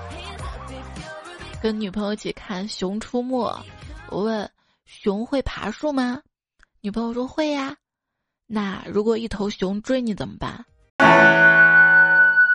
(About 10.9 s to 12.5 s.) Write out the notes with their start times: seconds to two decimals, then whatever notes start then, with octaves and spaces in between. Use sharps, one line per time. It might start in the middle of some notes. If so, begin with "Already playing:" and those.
11.00 E2 A3 C#4 F#6